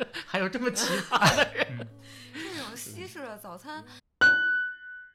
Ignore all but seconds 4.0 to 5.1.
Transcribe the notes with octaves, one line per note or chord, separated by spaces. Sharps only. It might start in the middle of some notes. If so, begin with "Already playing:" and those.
F#6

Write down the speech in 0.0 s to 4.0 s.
还有这么奇葩的人，这种西式的早餐，